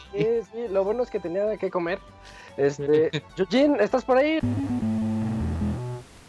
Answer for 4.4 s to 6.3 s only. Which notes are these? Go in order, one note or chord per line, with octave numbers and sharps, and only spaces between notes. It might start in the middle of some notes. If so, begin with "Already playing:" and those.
G#2 B3
C#4
G#2
B3
G#2 A3
G#2
B2
E2
B2 G#3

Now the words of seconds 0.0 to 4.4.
Sí, sí, lo bueno es que tenía que comer. Este, Eugene, ¿estás por ahí?